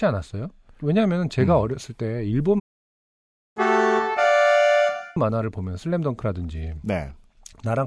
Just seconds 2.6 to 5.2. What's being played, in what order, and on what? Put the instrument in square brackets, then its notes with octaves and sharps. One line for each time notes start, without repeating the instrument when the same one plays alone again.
[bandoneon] A3 F#4 G4 [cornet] A4
[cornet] D5 [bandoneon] F5 F#5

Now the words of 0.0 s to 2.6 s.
않았어요? 왜냐하면 제가 음. 어렸을 때 일본